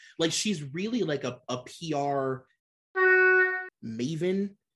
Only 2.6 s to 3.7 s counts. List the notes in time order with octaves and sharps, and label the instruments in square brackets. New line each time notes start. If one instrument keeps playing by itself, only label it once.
[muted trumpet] F#4